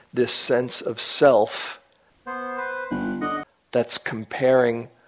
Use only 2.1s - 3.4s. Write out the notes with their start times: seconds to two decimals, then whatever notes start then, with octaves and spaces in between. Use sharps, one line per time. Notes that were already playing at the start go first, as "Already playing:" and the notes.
2.26 B3 C5
2.57 B4 C5
2.91 G1 F#6
3.21 D3 D#5 F#5